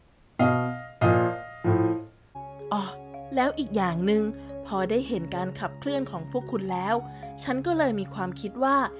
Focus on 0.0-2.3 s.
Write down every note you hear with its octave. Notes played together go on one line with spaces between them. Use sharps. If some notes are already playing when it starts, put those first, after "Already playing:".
B2 D#5 F5
A#2 F3 D#5 F5
A2 F3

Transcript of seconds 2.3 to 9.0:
อ๋อแล้วอีกอย่างหนึ่งพอได้เห็นการขับเคลื่อนของพวกคุณแล้วฉันก็เลยมีความคิดว่า